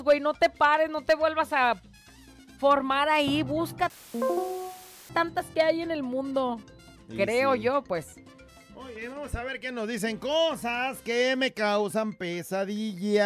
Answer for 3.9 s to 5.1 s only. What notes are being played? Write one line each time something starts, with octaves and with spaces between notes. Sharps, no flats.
A#3
C5
F4
F#4